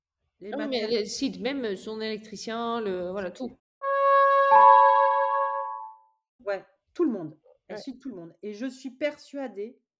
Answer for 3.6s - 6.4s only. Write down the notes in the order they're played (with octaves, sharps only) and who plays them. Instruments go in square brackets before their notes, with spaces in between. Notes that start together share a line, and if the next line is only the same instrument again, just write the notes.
[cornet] C#5
[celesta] A5 B5